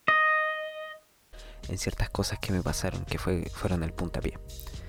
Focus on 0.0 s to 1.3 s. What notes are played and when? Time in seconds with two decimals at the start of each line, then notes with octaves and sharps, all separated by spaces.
0.08 D#5